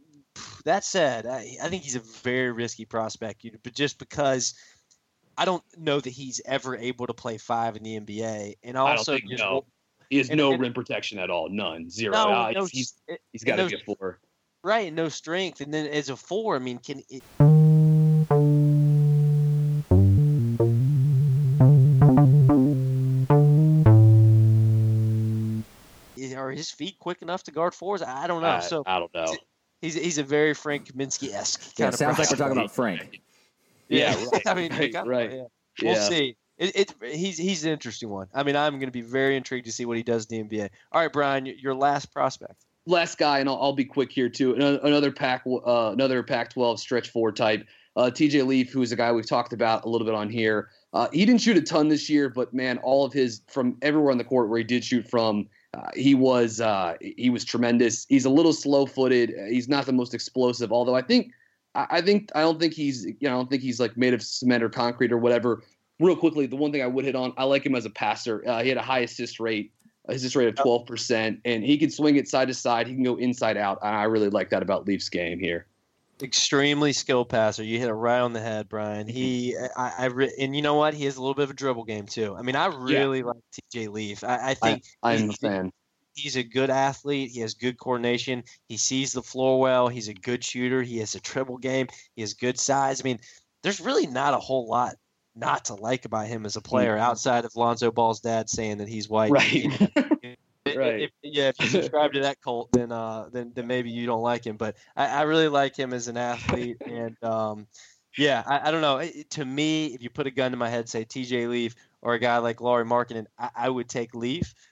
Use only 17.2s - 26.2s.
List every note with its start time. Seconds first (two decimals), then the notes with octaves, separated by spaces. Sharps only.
17.40 D3
17.48 D#3
18.31 D3
19.91 F#2
19.98 G2
20.18 D3
20.39 A#2
20.60 A#2
20.80 C3
20.88 D3
20.96 C3
21.04 D3
21.13 C3
21.21 D3
21.28 C3
21.37 D3
21.44 C3
21.53 D3
21.60 C3
21.69 D3
21.77 C3
21.85 D3
21.93 C3
22.01 D3
22.09 C3
22.17 D3
22.25 C3
22.33 D3
22.41 C3
22.49 D3
22.57 C3
22.66 D3
22.73 C3
23.30 D3
23.58 D#3
23.86 A2